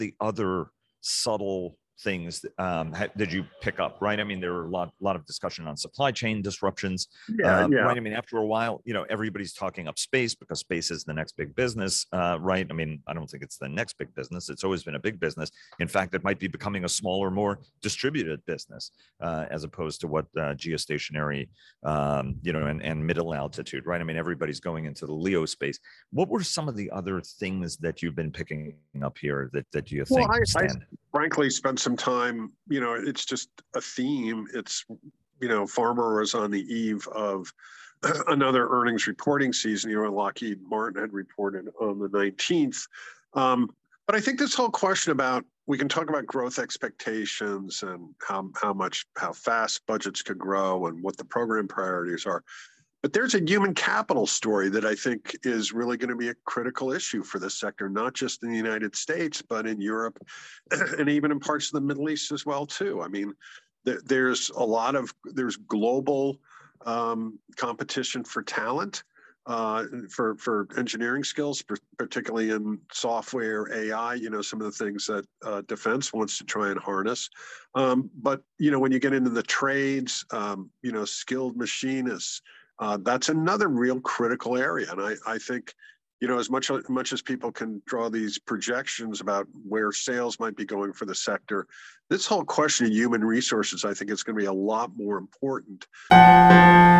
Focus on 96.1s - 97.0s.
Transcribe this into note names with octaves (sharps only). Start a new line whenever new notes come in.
F3 F#5
F3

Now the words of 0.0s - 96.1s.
the other subtle things um, did you pick up right? I mean there were a lot, lot of discussion on supply chain disruptions. Yeah, um, yeah. right i mean after a while you know everybody's talking up space because space is the next big business uh, right? I mean i don't think it's the next big business. It's always been a big business. In fact it might be becoming a smaller more distributed business uh, as opposed to what uh, geostationary um, you know and, and middle altitude right? I mean everybody's going into the leo space. What were some of the other things that you've been picking up here that, that you think well, I, I, frankly spent some time, you know, it's just a theme. It's, you know, Farmer was on the eve of another earnings reporting season. You know, Lockheed Martin had reported on the 19th. Um, but I think this whole question about we can talk about growth expectations and how how much how fast budgets could grow and what the program priorities are. But there's a human capital story that I think is really going to be a critical issue for this sector, not just in the United States, but in Europe and even in parts of the Middle East as well too. I mean, there's a lot of there's global um, competition for talent. Uh, for for engineering skills, particularly in software, AI, you know, some of the things that uh, defense wants to try and harness. Um, but you know, when you get into the trades, um, you know, skilled machinists, uh, that's another real critical area. And I, I think, you know, as much, as much as people can draw these projections about where sales might be going for the sector, this whole question of human resources, I think, is going to be a lot more important.